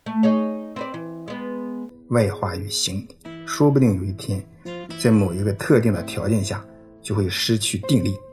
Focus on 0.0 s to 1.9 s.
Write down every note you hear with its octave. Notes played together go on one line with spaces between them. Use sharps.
A3
D#4 G#4 C#5
C4 B4 D5
E3
G#3 B3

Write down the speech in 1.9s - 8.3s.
外化于行，说不定有一天。在某一个特定的条件下，就会失去定力，